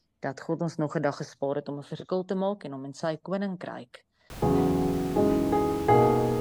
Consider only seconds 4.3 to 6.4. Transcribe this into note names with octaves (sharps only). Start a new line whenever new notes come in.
E2 C#3 F#3 G#4
F#2 E3 G#3 D#4 G#4
G#4
B2 A#3 D#4 G#4